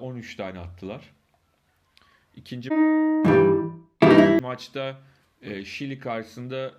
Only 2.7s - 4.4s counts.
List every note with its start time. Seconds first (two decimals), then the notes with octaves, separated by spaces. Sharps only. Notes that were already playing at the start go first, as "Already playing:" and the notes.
Already playing: D#4
3.25 G2 E3 G3
4.02 G2 E3 G3 E4
4.10 D#4
4.18 E4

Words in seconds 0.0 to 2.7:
13 tane attılar. İkinci